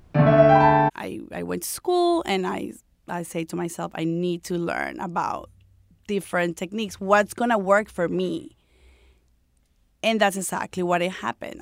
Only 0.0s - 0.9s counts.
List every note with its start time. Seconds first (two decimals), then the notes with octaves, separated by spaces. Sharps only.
0.14 D3 A3 D5
0.26 E5
0.38 E5
0.49 G5
0.55 B5
0.60 A5